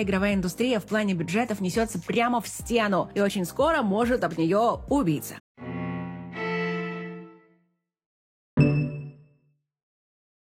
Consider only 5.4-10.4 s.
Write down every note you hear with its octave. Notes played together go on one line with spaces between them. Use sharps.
F2 B2
F3 E4 A4
B2 D3 E7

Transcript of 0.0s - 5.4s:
игровая индустрия в плане бюджетов несется прямо в стену, и очень скоро может об нее убиться.